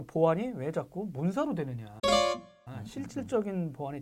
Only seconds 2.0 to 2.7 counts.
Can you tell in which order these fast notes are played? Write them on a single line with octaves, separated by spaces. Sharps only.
C#5 F4 D5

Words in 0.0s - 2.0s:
그 보안이 왜 자꾸 문서로 되느냐